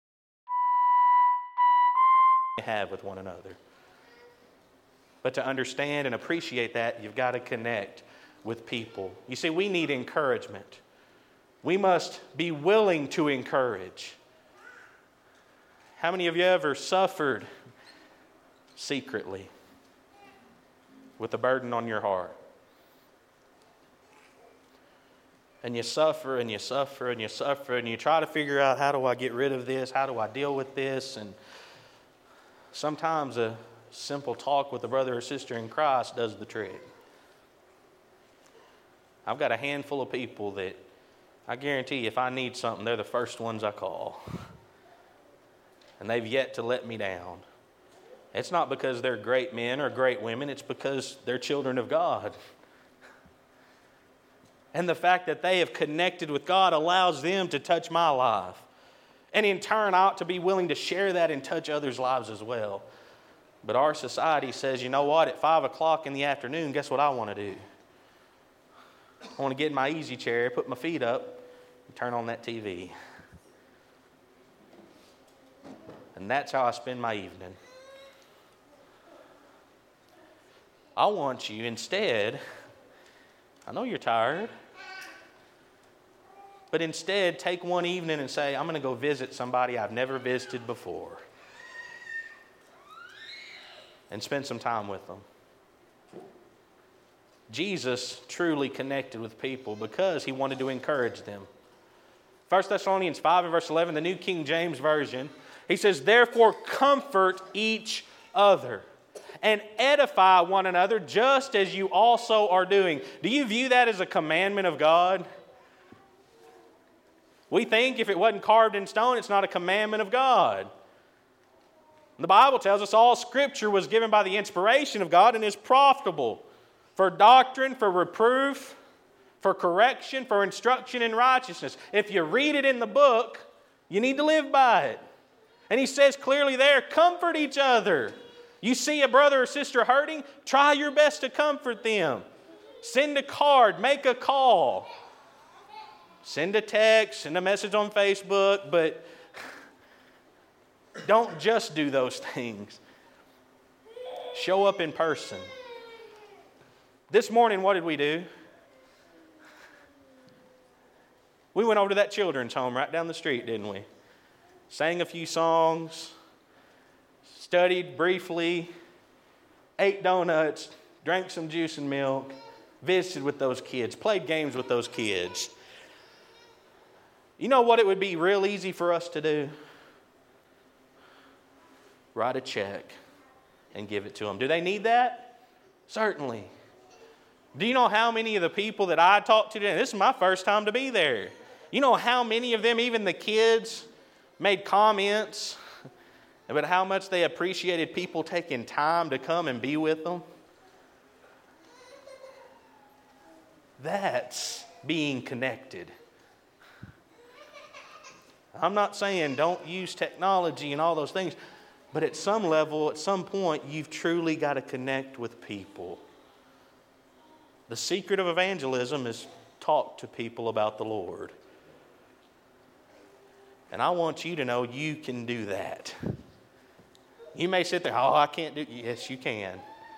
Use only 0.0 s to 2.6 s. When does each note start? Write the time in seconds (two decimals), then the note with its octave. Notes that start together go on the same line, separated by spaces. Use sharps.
0.50 B5
1.59 B5
1.97 C6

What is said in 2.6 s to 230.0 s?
have with one another. But to understand and appreciate that, you've got to connect with people. You see, we need encouragement. We must be willing to encourage. How many of you ever suffered secretly with a burden on your heart? And you suffer and you suffer and you suffer and you try to figure out how do I get rid of this? How do I deal with this? And sometimes a simple talk with a brother or sister in Christ does the trick. I've got a handful of people that I guarantee if I need something, they're the first ones I call. And they've yet to let me down. It's not because they're great men or great women, it's because they're children of God. And the fact that they have connected with God allows them to touch my life. And in turn, I ought to be willing to share that and touch others' lives as well. But our society says, you know what, at 5 o'clock in the afternoon, guess what I want to do? I want to get in my easy chair, put my feet up, and turn on that TV. And that's how I spend my evening. I want you instead, I know you're tired but instead take one evening and say, I'm going to go visit somebody I've never visited before and spend some time with them. Jesus truly connected with people because he wanted to encourage them. 1 Thessalonians 5 and verse 11, the New King James Version, he says, Therefore, comfort each other and edify one another just as you also are doing. Do you view that as a commandment of God? We think if it wasn't carved in stone, it's not a commandment of God. The Bible tells us all Scripture was given by the inspiration of God and is profitable for doctrine, for reproof, for correction, for instruction in righteousness. If you read it in the book, you need to live by it. And he says clearly there comfort each other. You see a brother or sister hurting, try your best to comfort them. Send a card, make a call. Send a text, send a message on Facebook, but don't just do those things. Show up in person. This morning, what did we do? We went over to that children's home right down the street, didn't we? Sang a few songs, studied briefly, ate donuts, drank some juice and milk, visited with those kids, played games with those kids. You know what it would be real easy for us to do? Write a check and give it to them. Do they need that? Certainly. Do you know how many of the people that I talked to today? This is my first time to be there. You know how many of them, even the kids, made comments about how much they appreciated people taking time to come and be with them? That's being connected. I'm not saying don't use technology and all those things, but at some level, at some point, you've truly got to connect with people. The secret of evangelism is talk to people about the Lord. And I want you to know you can do that. You may sit there, oh, I can't do Yes, you can.